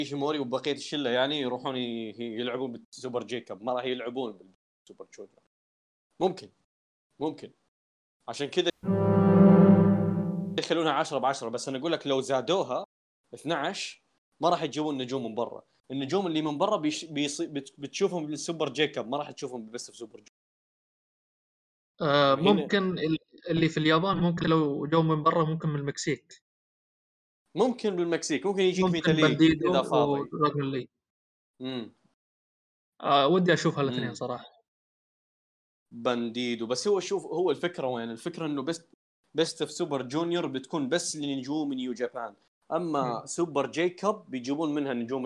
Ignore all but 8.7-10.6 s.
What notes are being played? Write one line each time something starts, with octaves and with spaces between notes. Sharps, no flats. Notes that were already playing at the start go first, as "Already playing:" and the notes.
G#2 E3 F3 G3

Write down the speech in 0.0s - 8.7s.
إيشيموري وبقية الشلة يعني يروحون يلعبون بال Super J-Cup. ما راح يلعبون بال Super Junior ممكن. ممكن. عشان كذا